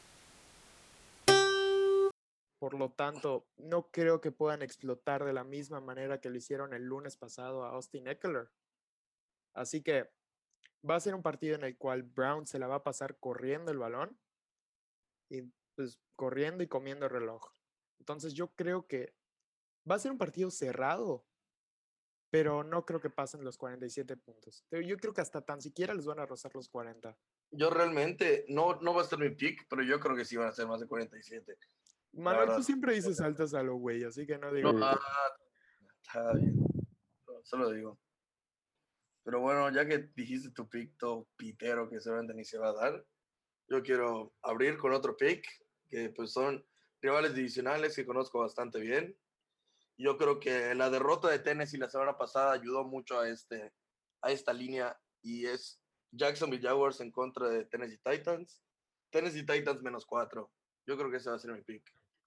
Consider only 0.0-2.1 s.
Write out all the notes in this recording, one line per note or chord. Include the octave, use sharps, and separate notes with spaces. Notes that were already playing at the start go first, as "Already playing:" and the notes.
G4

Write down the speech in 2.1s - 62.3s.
Por lo tanto, no creo que puedan explotar de la misma manera que lo hicieron el lunes pasado a Austin Eckler. Así que va a ser un partido en el cual Brown se la va a pasar corriendo el balón y pues corriendo y comiendo el reloj. Entonces yo creo que va a ser un partido cerrado, pero no creo que pasen los 47 puntos. Yo creo que hasta tan siquiera les van a rozar los 40. Yo realmente, no, no va a ser mi pick, pero yo creo que sí van a ser más de 47. Manuel, tú siempre dices altas a lo güey, así que no digo. No, está bien. Solo digo. Pero bueno, ya que dijiste tu pick todo pitero que seguramente ni se va a dar, yo quiero abrir con otro pick, que pues son rivales divisionales que conozco bastante bien. Yo creo que la derrota de Tennessee la semana pasada ayudó mucho a, este, a esta línea y es Jacksonville Jaguars en contra de Tennessee Titans. Tennessee Titans menos cuatro. Yo creo que ese va a ser mi pick.